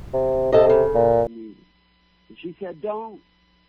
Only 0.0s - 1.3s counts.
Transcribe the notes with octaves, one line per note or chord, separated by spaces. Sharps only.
C3
C3 A4 D#5
C#3
A#2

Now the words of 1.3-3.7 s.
needy. And she said, don't,